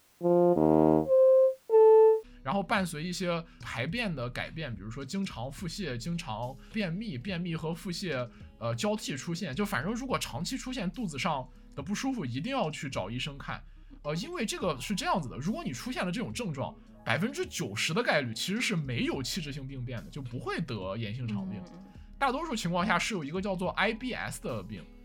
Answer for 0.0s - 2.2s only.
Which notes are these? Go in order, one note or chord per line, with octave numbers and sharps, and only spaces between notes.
F3
D#2
C5
A4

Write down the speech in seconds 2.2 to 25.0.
然后伴随一些排便的改变，比如说经常腹泻、经常便秘、便秘和腹泻呃交替出现，就反正如果长期出现肚子上的不舒服，一定要去找医生看。呃，因为这个是这样子的，如果你出现了这种症状，百分之九十的概率其实是没有器质性病变的，就不会得炎性肠病。嗯 大多数情况下是有一个叫做 IBS 的病，